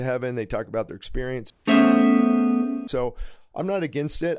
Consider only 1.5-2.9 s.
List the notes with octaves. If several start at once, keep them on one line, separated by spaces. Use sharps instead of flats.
A3 B3 C#4 G#4 C5 E5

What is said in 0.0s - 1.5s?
heaven. They talk about their experience.